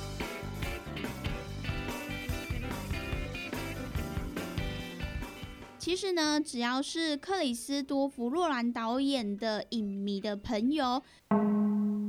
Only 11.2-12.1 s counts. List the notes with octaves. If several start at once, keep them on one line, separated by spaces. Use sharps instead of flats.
G#3